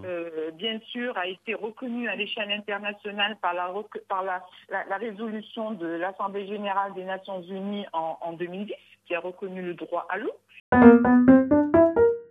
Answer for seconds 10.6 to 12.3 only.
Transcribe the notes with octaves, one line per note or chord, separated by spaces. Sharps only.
B3
A#3
B3
C4
D4
E4
A#4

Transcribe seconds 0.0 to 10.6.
euh, bien sûr, a été reconnue à l'échelle internationale par la, par la, la, résolution de l'Assemblée générale des Nations unies en, en 2010, qui a reconnu le droit à l'eau,